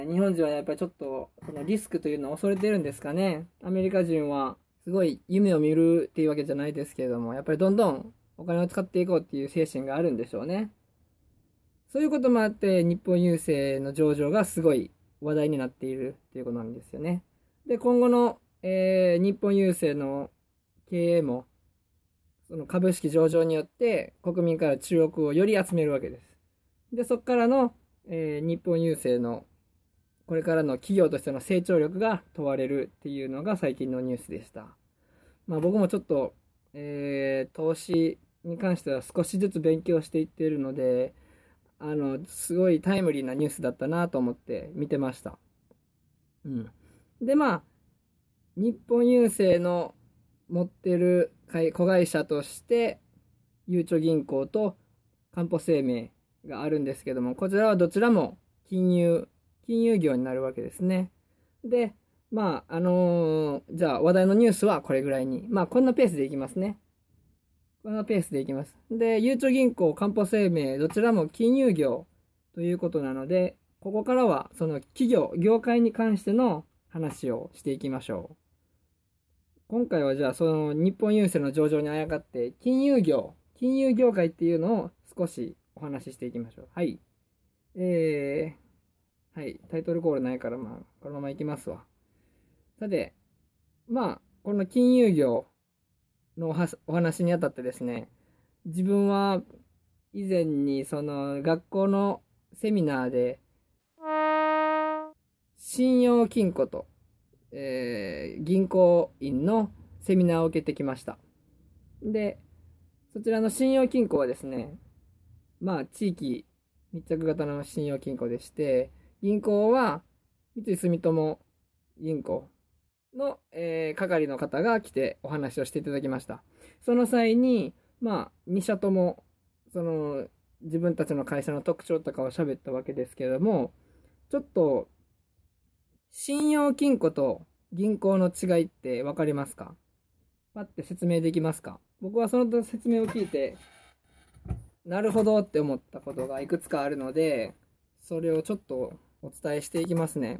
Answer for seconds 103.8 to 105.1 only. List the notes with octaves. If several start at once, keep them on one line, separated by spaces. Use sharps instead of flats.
D#4